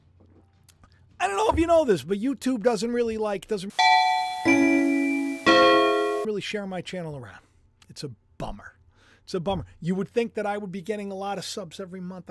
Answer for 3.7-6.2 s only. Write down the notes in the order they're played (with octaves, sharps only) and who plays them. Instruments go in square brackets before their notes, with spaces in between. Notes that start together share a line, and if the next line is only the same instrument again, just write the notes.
[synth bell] F#5 A5
[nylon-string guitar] C#4 E4 [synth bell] B6 D7
[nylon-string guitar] E4 E5 [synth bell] G#4 C5 F5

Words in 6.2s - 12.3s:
really share my channel around. It's a bummer. It's a bummer. You would think that I would be getting a lot of subs every month.